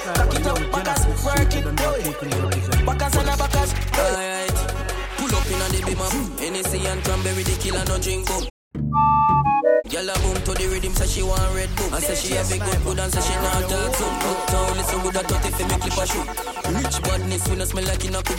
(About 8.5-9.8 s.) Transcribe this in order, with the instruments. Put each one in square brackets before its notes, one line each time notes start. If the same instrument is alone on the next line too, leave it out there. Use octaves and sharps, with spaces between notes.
[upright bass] D2 B2
[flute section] A5 D6
[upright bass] C#2 F#2
[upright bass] C#4 D#4 [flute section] G#5 C#6
[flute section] B4 D5 D#5